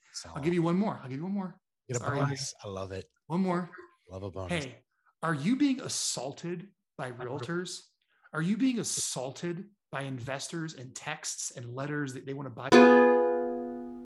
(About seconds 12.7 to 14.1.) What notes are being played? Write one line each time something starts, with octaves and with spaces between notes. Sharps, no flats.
B3 F4 G#4